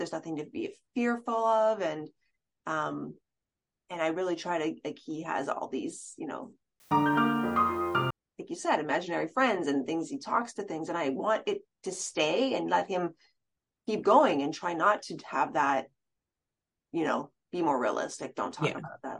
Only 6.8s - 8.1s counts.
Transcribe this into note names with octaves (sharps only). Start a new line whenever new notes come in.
D3 A#5 D6
G6
A#3 D6 F6
F2
C6 D#6
F3
C3 D6 F6